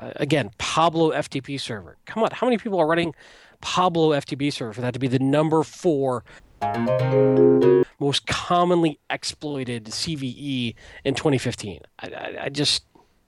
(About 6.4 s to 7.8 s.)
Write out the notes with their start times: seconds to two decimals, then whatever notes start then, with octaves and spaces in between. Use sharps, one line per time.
6.62 G#2 F5 G#5
6.74 A#2
6.86 C3 C5 D#5
6.99 C3 D#3
7.11 G#4 C5
7.37 F4 G#4
7.61 C#3 F#4 A#4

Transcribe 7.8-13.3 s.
most commonly exploited CVE in 2015. I, I, I just